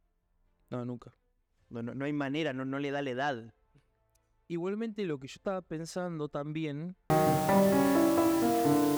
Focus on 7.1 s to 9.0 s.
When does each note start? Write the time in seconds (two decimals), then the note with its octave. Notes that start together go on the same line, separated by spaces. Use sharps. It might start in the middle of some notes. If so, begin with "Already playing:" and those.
Already playing: D#3 F#3
7.26 D#3
7.49 G3
7.72 C#4
7.95 E4
8.18 E4
8.42 A#3
8.65 D3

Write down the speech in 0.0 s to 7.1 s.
No, nunca. No, no, no hay manera, no, no le da la edad. Igualmente lo que yo estaba pensando también